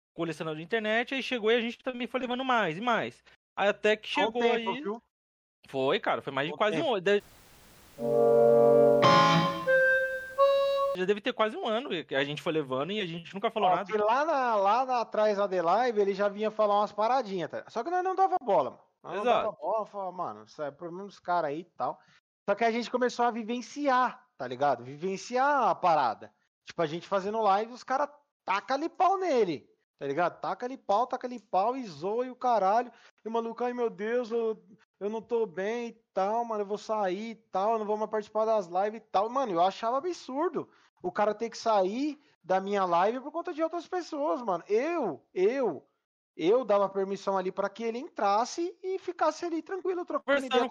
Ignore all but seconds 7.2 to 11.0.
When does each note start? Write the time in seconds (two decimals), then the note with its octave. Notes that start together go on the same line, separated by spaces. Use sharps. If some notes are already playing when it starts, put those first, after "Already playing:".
7.99 C#3 A#3 D5
9.04 E3 C#4 C6
9.67 C5
10.39 C#5